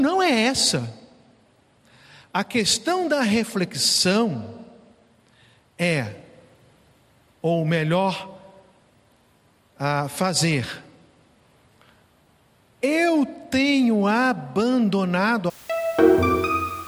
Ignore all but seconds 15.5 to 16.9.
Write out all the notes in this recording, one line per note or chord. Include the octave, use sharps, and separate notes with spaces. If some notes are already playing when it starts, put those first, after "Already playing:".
E5
D#2 A#3 E4 F#4 G5
F2 D6
D#6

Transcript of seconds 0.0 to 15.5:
não é essa. A questão da reflexão é, ou melhor, a fazer, eu tenho abandonado